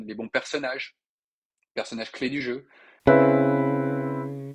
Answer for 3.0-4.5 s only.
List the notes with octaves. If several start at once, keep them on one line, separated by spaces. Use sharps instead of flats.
C#3 C4 E4 B4